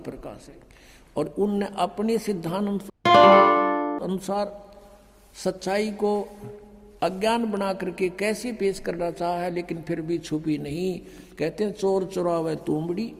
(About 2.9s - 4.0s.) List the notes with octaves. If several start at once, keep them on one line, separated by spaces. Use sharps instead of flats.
F4
D4
G3
A4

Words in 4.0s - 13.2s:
अनुसार सच्चाई को अज्ञान बना करके कैसे पेश करना चाहा है, लेकिन फिर भी छुपी नहीं। कहते हैं, चोर चुरावे तुमड़ी